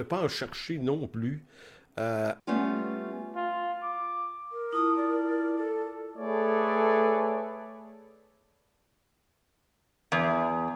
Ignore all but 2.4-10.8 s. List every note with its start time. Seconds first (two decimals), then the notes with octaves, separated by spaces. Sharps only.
2.47 G3 A3 B3 C#4 F4
3.36 F4
3.83 D6
4.52 A#4
4.73 E4 F4 A5 D#6
4.97 D5
5.58 A4
6.16 A3 G#4 A4 B4 C#5 D5
10.12 E2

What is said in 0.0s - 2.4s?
pas en chercher non plus, euh,